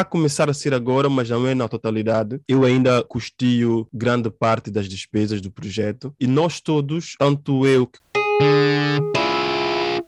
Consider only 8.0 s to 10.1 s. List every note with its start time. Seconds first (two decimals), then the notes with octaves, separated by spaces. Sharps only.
8.15 G#4
8.40 D3
9.15 E4 F4 G#4